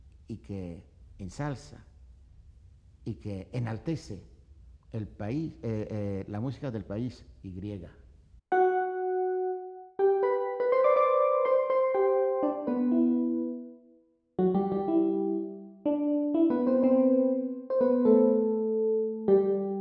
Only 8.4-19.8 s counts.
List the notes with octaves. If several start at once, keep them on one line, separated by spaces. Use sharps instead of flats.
F#4 F#5
G4 G5
B4 B5
B4 B5
C5 C6
D5 D6
D5 D6
C5 C6
C5 C6
G4 G5
D4 D5
B3 B4
E4
F#3 F#4
G3 G4
G3 G4
E4
D4
E4
B3 B4
C4 C5
C4 C5
C5
B3 B4
A3 A4
G3 G4